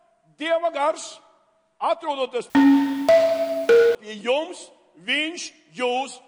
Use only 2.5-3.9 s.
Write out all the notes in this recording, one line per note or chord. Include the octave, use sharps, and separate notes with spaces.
C#4
E5
A#4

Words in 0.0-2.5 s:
Dieva gars, atrodoties